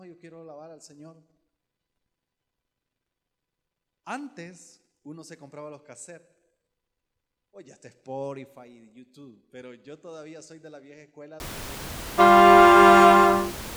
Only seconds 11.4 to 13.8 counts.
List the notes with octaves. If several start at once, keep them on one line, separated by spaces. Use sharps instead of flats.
G3 F4